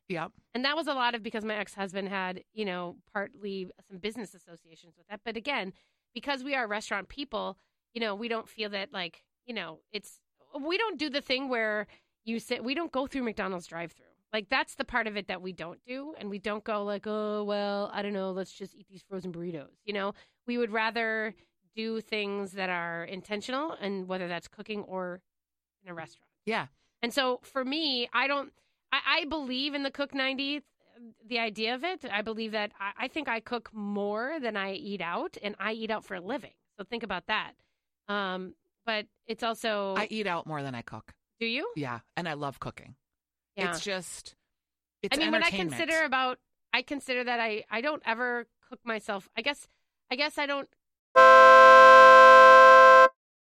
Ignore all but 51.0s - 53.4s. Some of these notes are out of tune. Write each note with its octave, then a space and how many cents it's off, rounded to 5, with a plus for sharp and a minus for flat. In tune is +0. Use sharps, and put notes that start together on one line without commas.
C5 +0 E5 +15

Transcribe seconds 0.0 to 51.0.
Yep. And that was a lot of because my ex husband had, you know, partly some business associations with that. But again, because we are restaurant people, you know, we don't feel that like, you know, it's, we don't do the thing where you sit, we don't go through McDonald's drive through. Like that's the part of it that we don't do. And we don't go like, oh, well, I don't know, let's just eat these frozen burritos. You know, we would rather do things that are intentional and whether that's cooking or in a restaurant. Yeah. And so for me, I don't, I, I believe in the Cook 90, the idea of it. I believe that I, I think I cook more than I eat out, and I eat out for a living. So think about that. Um, but it's also, I eat out more than I cook. do you? Yeah. And I love cooking. Yeah. It's just, it's I mean, when I consider about, I consider that I I don't ever cook myself. I guess I guess I don't.